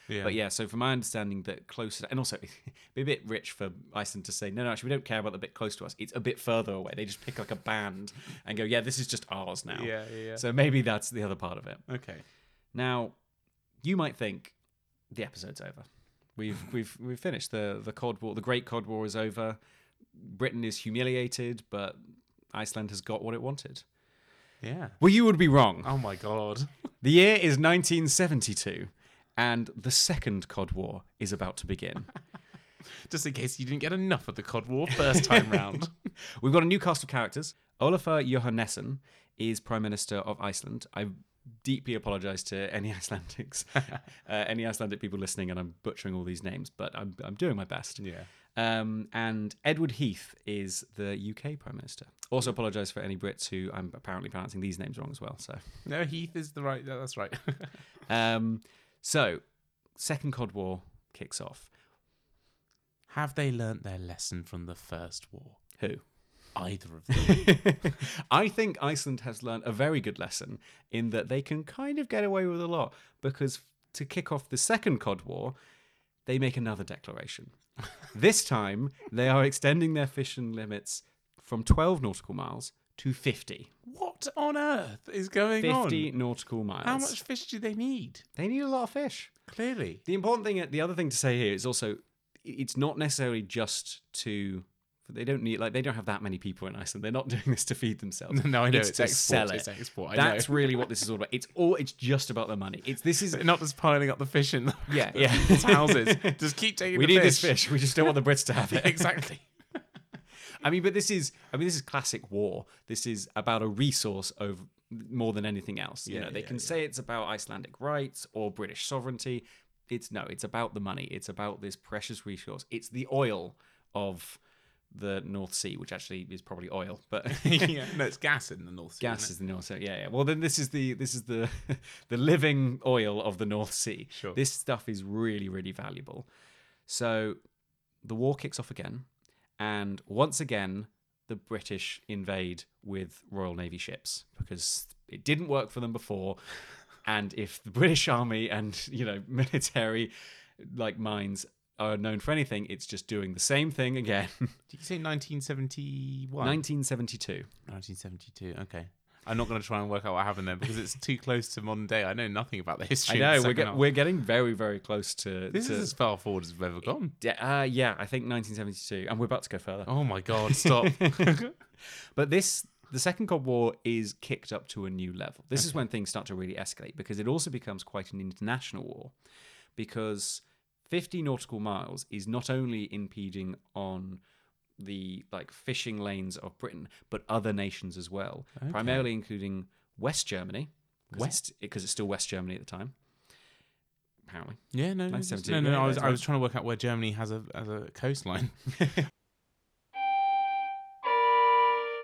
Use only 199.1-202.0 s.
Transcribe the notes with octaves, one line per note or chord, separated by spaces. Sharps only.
G5
A#4 D5 B5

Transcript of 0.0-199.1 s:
Yeah. But yeah, so from my understanding, that closer, and also it'd be a bit rich for Iceland to say, no, no, actually, we don't care about the bit close to us. It's a bit further away. They just pick like a band and go, yeah, this is just ours now. Yeah, yeah, yeah. So maybe that's the other part of it. Okay. Now, you might think the episode's over. We've we've we've finished the the Cod War. The Great Cod War is over. Britain is humiliated, but Iceland has got what it wanted. Yeah. Well, you would be wrong. Oh my god. The year is 1972, and the Second Cod War is about to begin. Just in case you didn't get enough of the Cod War first time round. We've got a new cast of characters. Olafur Johannesson is Prime Minister of Iceland. I deeply apologise to any Icelandics, uh, any Icelandic people listening, and I'm butchering all these names, but I'm, I'm doing my best. Yeah. Um, and Edward Heath is the UK Prime Minister. Also apologise for any Brits who I'm apparently pronouncing these names wrong as well. So, No, Heath is the right. That's right. um, so Second Cod War kicks off. Have they learnt their lesson from the first war? Who? Either of them. I think Iceland has learned a very good lesson in that they can kind of get away with a lot because to kick off the second Cod War, they make another declaration. This time, they are extending their fishing limits from 12 nautical miles to 50. what on earth is going 50 on? nautical miles. How much fish do they need? They need a lot of fish. Clearly. The important thing, the other thing to say here is also, it's not necessarily just to. They don't need like they don't have that many people in Iceland. They're not doing this to feed themselves. No, I know, it's to export, sell it. it's export, I That's know. really what this is all about. It's all. It's just about the money. It's this is. Not just piling up the fish in the Yeah, yeah. people's houses. Just keep taking We the need fish. this fish. We just don't want the Brits to have it. exactly. I mean, but this is. I mean, this is classic war. This is about a resource over more than anything else. You Yeah, know, they yeah, can yeah. say it's about Icelandic rights or British sovereignty. It's no. It's about the money. It's about this precious resource. It's the oil of the North Sea, which actually is probably oil, but yeah. No, it's gas in the North Sea. gas isn't the North Sea. Yeah, yeah. Well, then this is the this is the the living oil of the North Sea. Sure. This stuff is really really valuable. So the war kicks off again, and once again the British invade with Royal Navy ships because it didn't work for them before. And if the British Army and you know military like mines are known for anything, it's just doing the same thing again. Did you say 1971? 1972. 1972. Okay. I'm not going to try and work out what happened there because it's too close to modern day. I know nothing about the I history. of the know we're get, we're getting very very close to. This to, is as far forward as we've ever gone. Yeah, uh, yeah, I think 1972, and we're about to go further. Oh my god! Stop. But this, the Second Cold War, is kicked up to a new level. This is when things start to really escalate because it also becomes quite an international war, because 50 nautical miles is not only impeding on the like fishing lanes of Britain, but other nations as well, primarily including West Germany, West because it's still West Germany at the time. Apparently, yeah, no, no, 1972, no, no. yeah, I was, I was trying to work out where Germany has a has a coastline.